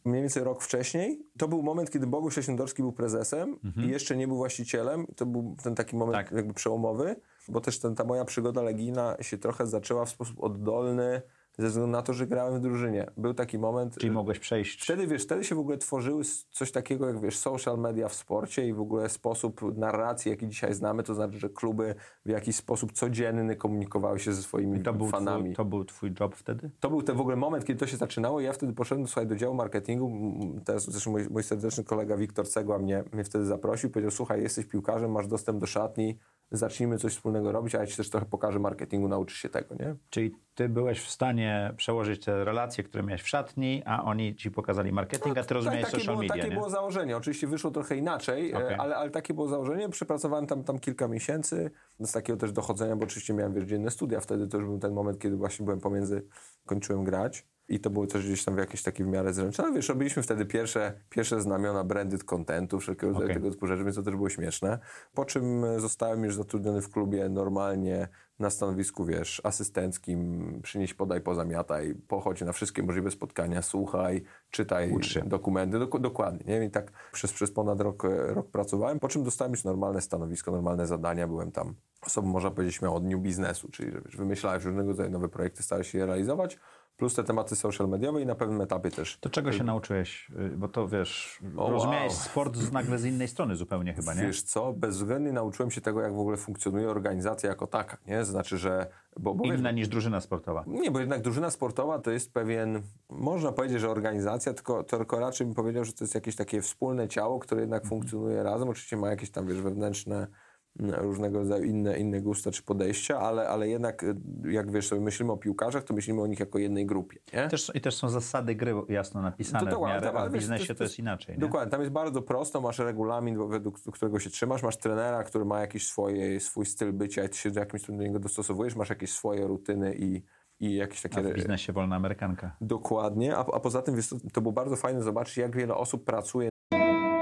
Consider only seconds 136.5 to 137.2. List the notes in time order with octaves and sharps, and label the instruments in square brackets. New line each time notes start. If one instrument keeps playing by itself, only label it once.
[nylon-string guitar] E4